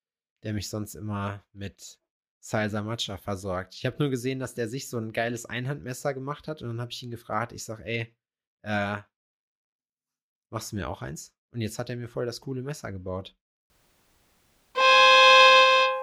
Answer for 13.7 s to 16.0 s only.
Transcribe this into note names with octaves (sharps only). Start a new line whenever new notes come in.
C5 G#5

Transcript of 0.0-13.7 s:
der mich sonst immer mit Salsa Matcha versorgt. Ich habe nur gesehen, dass der sich so ein geiles Einhandmesser gemacht hat und dann habe ich ihn gefragt. Ich sag, ey, äh, machst du mir auch eins? Und jetzt hat er mir voll das coole Messer gebaut.